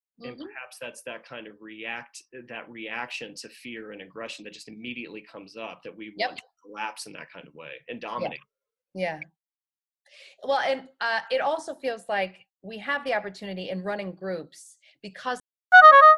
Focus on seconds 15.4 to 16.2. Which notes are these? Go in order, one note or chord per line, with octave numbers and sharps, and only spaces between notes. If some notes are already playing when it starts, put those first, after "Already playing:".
F#5
D#5
C#5
D#5